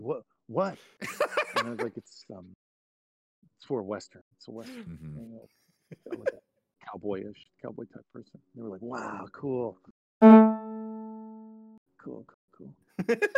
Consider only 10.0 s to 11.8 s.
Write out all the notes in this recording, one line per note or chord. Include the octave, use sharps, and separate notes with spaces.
A3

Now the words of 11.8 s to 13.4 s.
cool, cool, cool.